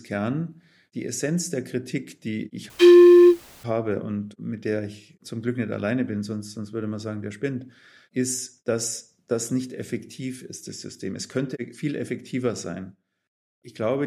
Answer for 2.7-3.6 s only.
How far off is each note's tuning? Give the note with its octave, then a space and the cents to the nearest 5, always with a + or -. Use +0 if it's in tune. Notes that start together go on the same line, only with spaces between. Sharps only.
F4 +10